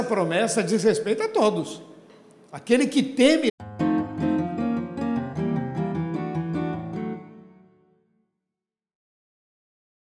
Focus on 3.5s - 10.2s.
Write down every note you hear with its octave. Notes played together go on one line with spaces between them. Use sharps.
G#2
F3 A3 C4 D#4
G#2
F3 A3 C4 D#4
F3
A#3 C#4
F3
A#3 C#4
C3
E3 G3 A#3
C3
E3 G3 A#3
E3
A3 D4 F#4
E3
A3 D4 F#4
A2
F#3 A3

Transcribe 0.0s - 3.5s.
promessa diz respeito a todos. Aquele que teme